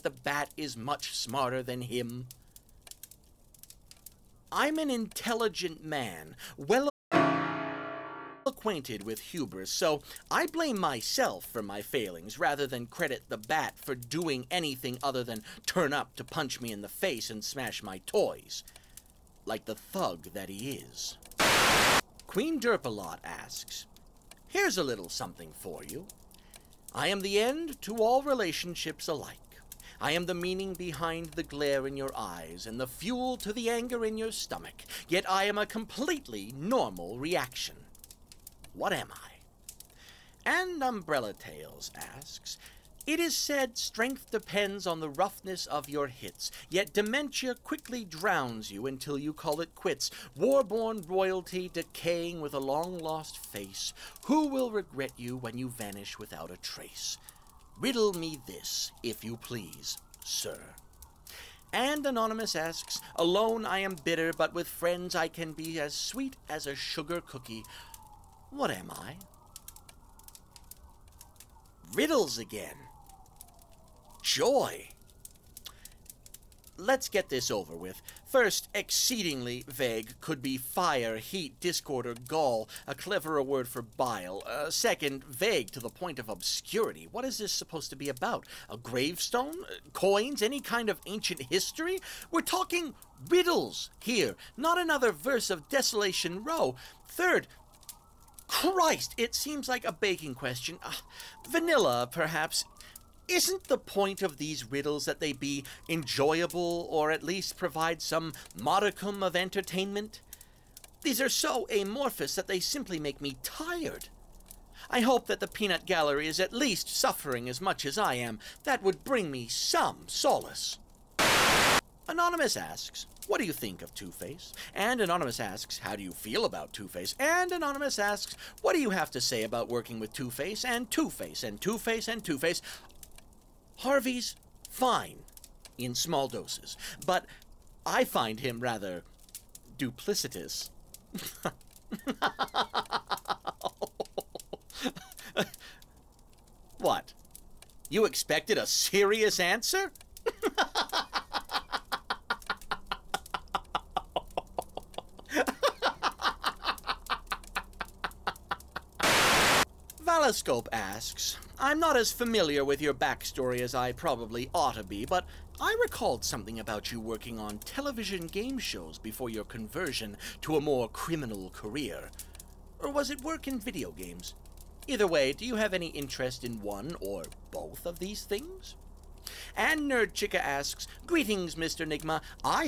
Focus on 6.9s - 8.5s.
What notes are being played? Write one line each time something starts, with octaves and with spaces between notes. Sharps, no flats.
A1 G#2 C#3 E3 F4 E5